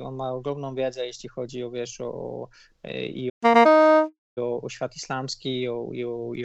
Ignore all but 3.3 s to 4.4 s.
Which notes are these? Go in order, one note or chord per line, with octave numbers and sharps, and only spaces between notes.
A#3
A#3
D#4